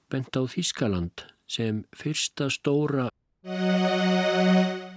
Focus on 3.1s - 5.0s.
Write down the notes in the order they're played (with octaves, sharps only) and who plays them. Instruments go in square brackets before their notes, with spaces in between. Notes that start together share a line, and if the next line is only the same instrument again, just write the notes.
[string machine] F#3 D#5 F#5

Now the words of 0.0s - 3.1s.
bent á Þískaland sem fyrsta stóra